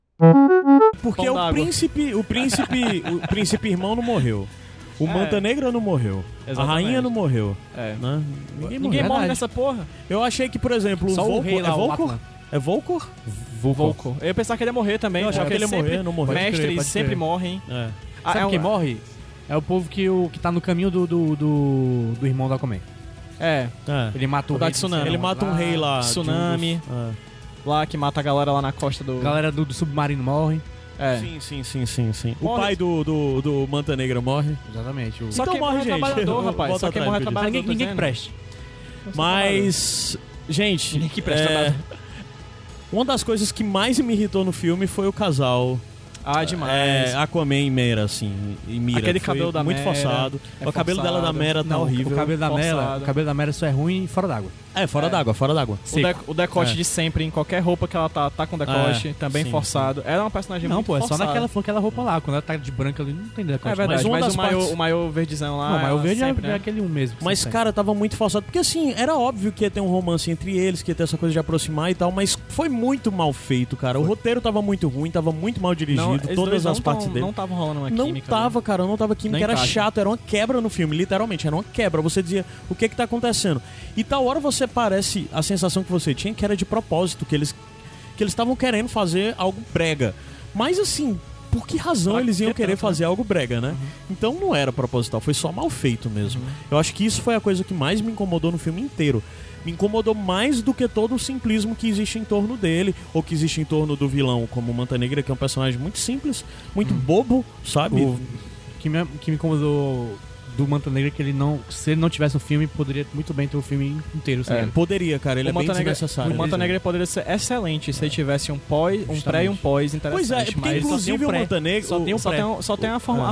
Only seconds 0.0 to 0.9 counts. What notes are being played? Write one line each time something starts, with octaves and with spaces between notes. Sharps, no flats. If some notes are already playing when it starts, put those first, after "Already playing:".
E3
C#4
F#4
C#4
A4